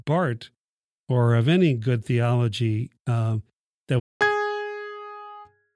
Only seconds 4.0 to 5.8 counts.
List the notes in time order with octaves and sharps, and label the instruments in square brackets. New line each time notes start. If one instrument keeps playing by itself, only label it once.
[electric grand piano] G#4 G#6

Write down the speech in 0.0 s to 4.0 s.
Barth or of any good theology uh, that